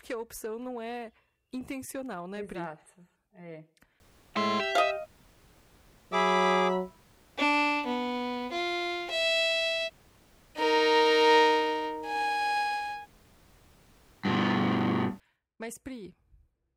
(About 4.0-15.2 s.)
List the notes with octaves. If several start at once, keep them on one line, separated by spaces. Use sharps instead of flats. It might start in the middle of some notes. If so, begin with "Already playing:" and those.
A2 G#3 E5 F#5 C6
G4 E5
D#5 F5
F#3 G#4 E5 B5 D6
D4
B3
F4
E5
D#4 A#4
G#5
G2 B2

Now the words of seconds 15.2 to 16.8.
Mas, Pri,